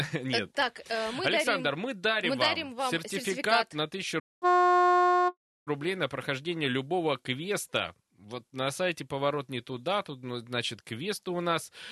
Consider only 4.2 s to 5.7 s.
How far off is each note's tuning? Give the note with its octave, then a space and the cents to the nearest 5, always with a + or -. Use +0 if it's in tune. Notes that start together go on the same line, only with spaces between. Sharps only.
F4 +45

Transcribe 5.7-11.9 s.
рублей на прохождение любого квеста вот на сайте «Поворот не туда», тут, ну, значит, квесты у нас.